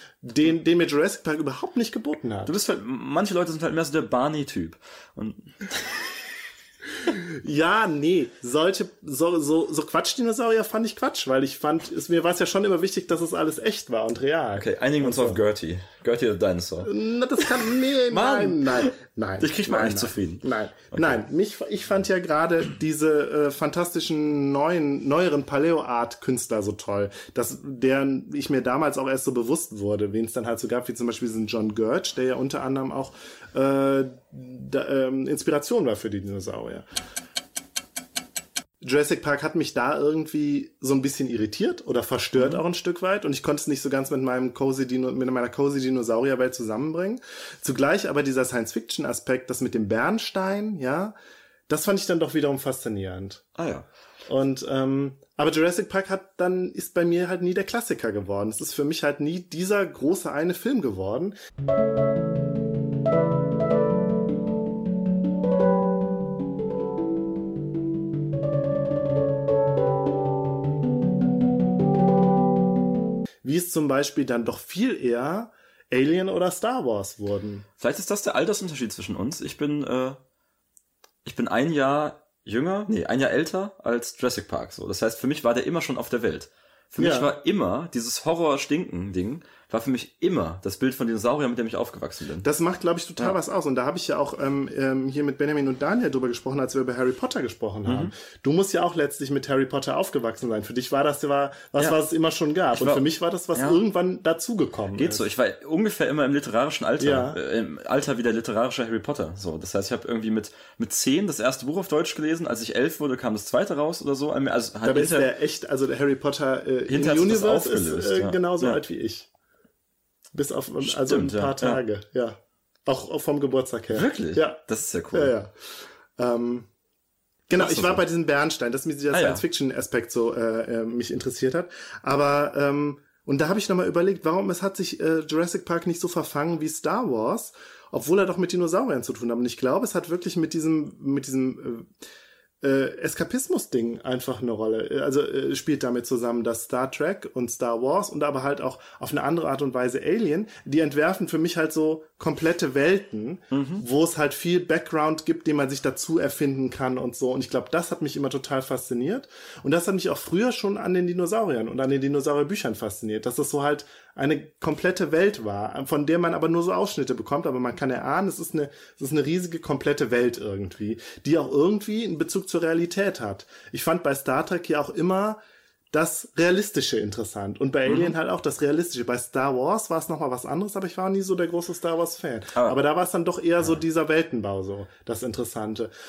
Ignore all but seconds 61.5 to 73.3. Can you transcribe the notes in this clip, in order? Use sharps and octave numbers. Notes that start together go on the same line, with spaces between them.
C#3
C#5 E5
A3
C#3 C#5 E5
E3
C#3
A3
C#3
C#3
E5
E3 B4 D5
C#3
A3
E5
A3 B4 D5
F#3
A3
D4
A3
D4
F#3
F#3
D4
F#3 B4
C#5
F#3 G4 B4
F#3
G3
D3
C#4
G3 A4
B4
C#4 F#4 A4
E4
G3
G3
D3
E4
G3
D3
C#3 C#5
D5
C#3 C#5
D5
G3 C#5
D5
D4
C#5
C#3 D5
A4 C#5
C#3
D4 A4 C#5
C#3
G4 B4
C#3
D4 G4
C#3
C#3
D3
B3
F#3
B3
B3
F#3
D3 G4
G4
F#3
G4 B4
F#3
G4 B4
B3
F#3
B3
A3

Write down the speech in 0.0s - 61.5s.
den, den mir Jurassic Park überhaupt nicht geboten hat. Du bist halt, manche Leute sind halt mehr so der Barney-Typ. Und ja, nee, solche so so so Quatschdinosaurier fand ich Quatsch, weil ich fand, es mir war es ja schon immer wichtig, dass es alles echt war und real. Okay, einigen uns so. auf Gertie. Gertie the Dinosaur. Na, das kann nee, nein, nein, nein. Ich krieg mal nein, eigentlich zufrieden. Nein, okay. nein, mich ich fand ja gerade diese äh, fantastischen neuen neueren Paleo Art Künstler so toll, dass deren ich mir damals auch erst so bewusst wurde, wen es dann halt so gab, wie zum Beispiel diesen John Gurch, der ja unter anderem auch äh, da, ähm, Inspiration war für die Dinosaurier. Jurassic Park hat mich da irgendwie so ein bisschen irritiert oder verstört mhm. auch ein Stück weit und ich konnte es nicht so ganz mit meinem cozy Dino, mit meiner cozy Dinosaurierwelt zusammenbringen. Zugleich aber dieser Science-Fiction-Aspekt, das mit dem Bernstein, ja, das fand ich dann doch wiederum faszinierend. Ah ja. Und ähm, aber Jurassic Park hat dann ist bei mir halt nie der Klassiker geworden. Es ist für mich halt nie dieser große eine Film geworden,